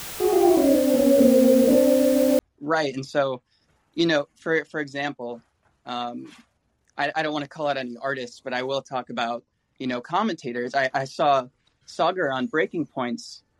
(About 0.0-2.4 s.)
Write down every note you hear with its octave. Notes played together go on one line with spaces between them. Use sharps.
F#4 G#4
F4 G4
E4 F#4
C#4 D#4
C4 D4
B3 C#4
A#3 C4
C4 D4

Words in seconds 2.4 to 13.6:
Right. And so, you know, for for example, um, I, I don't want to call out any artists, but I will talk about, you know, commentators. I, I saw Saagar on Breaking Points